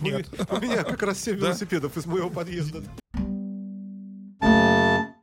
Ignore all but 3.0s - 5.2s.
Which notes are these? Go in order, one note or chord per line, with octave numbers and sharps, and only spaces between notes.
G3 B3
F#2 C#3 A3 A#3 A5